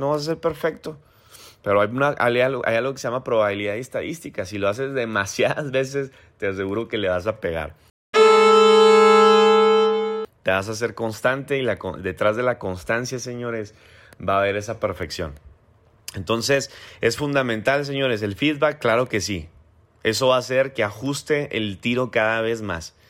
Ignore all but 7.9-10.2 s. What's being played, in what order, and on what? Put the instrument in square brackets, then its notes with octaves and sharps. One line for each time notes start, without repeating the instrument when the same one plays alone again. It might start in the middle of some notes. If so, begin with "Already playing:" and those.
[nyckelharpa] G#3 A4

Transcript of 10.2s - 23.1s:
Te vas a ser constante y detrás de la constancia, señores, va a haber esa perfección. Entonces, es fundamental, señores, el feedback, claro que sí. Eso va a hacer que ajuste el tiro cada vez más,